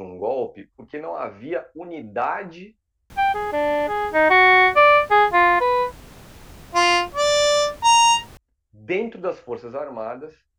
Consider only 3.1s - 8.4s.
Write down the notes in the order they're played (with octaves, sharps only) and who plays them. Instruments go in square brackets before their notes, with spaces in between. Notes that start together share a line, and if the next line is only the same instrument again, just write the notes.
[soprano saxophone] G5
G#4
D4
G#4
D#4
F#4
D5
G#4
F4
B4
[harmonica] F4
D5
A#5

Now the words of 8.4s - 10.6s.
dentro das Forças Armadas